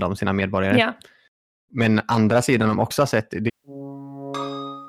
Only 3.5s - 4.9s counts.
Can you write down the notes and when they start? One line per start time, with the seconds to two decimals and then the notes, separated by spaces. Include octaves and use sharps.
3.67 C#3
4.34 D#6